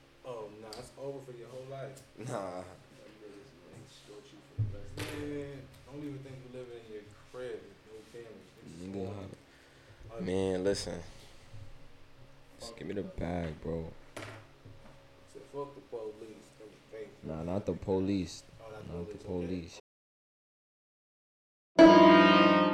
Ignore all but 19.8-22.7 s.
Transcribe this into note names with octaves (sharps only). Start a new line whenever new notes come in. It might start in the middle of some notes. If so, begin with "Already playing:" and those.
G2 F3 D#4 E4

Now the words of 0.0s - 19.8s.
Oh, nah, it's over for your whole life. Nah. Them niggas gonna extort you for the rest of the Man, don't even think you living in your crib with no cameras. Nigga. Man, listen. Just give me the bag, bro. Said, fuck the police. Don't. Nah, not the police. Oh, not the police.